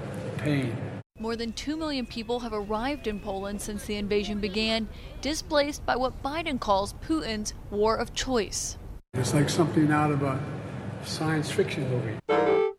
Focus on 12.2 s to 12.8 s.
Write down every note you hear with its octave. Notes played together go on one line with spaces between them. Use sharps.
G#2 E3 G3 A4
A#4
G4 A4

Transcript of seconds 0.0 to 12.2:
pain. More than 2 million people have arrived in Poland since the invasion began, displaced by what Biden calls Putin's war of choice. It's like something out of a science fiction movie.